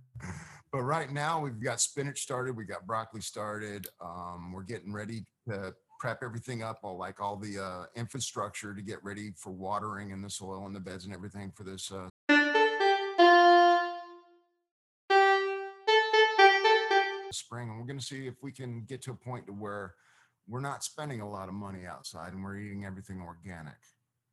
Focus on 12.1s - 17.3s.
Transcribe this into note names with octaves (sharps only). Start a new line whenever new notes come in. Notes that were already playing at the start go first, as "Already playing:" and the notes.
D4
A4
G4
F4
G4
A4
A4
G4
A4
G4